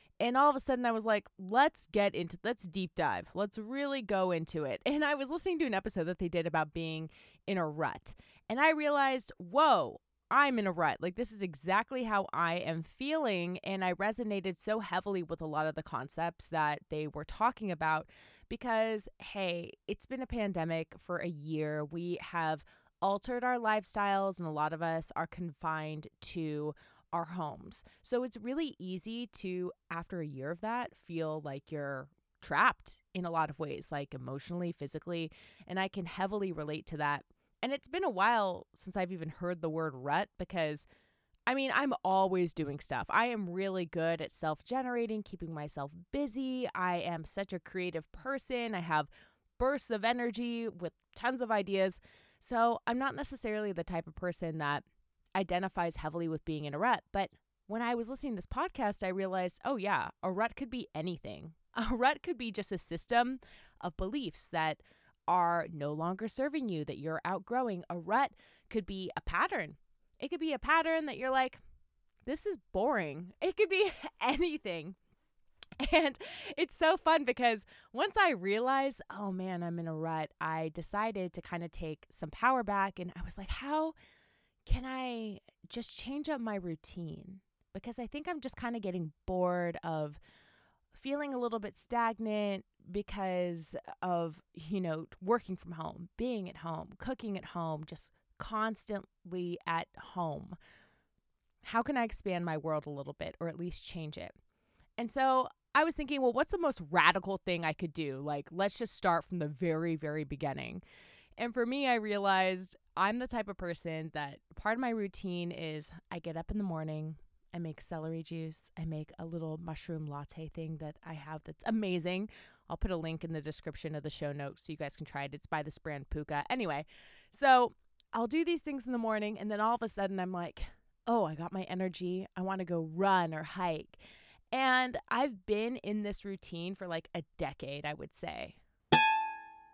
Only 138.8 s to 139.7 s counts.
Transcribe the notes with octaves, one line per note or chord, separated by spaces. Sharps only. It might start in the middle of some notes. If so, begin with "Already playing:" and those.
G#5 A5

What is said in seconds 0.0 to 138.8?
And all of a sudden, I was like, let's get into, let's deep dive. Let's really go into it. And I was listening to an episode that they did about being in a rut. And I realized, whoa, I'm in a rut. Like, this is exactly how I am feeling. And I resonated so heavily with a lot of the concepts that they were talking about because, hey, it's been a pandemic for a year. We have altered our lifestyles, and a lot of us are confined to our homes. So it's really easy to, after a year of that, feel like you're trapped in a lot of ways, like emotionally, physically. And I can heavily relate to that and it's been a while since I've even heard the word rut because I mean, I'm always doing stuff. I am really good at self generating, keeping myself busy. I am such a creative person. I have bursts of energy with tons of ideas. So I'm not necessarily the type of person that identifies heavily with being in a rut. But when I was listening to this podcast, I realized, oh, yeah, a rut could be anything. A rut could be just a system of beliefs that are no longer serving you, that you're outgrowing. A rut could be a pattern. It could be a pattern that you're like, this is boring. It could be anything. And it's so fun because once I realized, oh man, I'm in a rut, I decided to kind of take some power back. And I was like, how can I just change up my routine? Because I think I'm just kind of getting bored of feeling a little bit stagnant because of, you know, working from home, being at home, cooking at home, just constantly at home. How can I expand my world a little bit or at least change it? And so I was thinking, well, what's the most radical thing I could do? Like, let's just start from the very, very beginning. And for me, I realized I'm the type of person that part of my routine is I get up in the morning, I make celery juice. I make a little mushroom latte thing that I have that's amazing. I'll put a link in the description of the show notes so you guys can try it. It's by this brand Puka. Anyway, so I'll do these things in the morning and then all of a sudden I'm like, oh, I got my energy. I want to go run or hike. And I've been in this routine for like a decade, I would say.